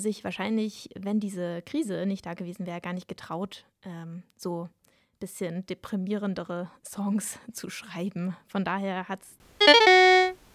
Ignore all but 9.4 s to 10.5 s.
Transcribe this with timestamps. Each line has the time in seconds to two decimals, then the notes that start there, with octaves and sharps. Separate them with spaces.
9.61 G#4
9.67 D4
9.73 A#4
9.80 A4
9.86 F#4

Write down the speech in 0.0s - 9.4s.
sich wahrscheinlich, wenn diese Krise nicht da gewesen wäre, gar nicht getraut, ähm, so bisschen deprimierendere Songs zu schreiben. Von daher hat es